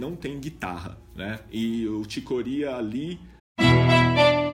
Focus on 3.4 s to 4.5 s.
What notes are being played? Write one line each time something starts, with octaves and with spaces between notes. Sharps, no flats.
E2 B2 E4 E5
E4 E5
D4 D5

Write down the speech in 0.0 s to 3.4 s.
não tem guitarra, né? E o Ticoria ali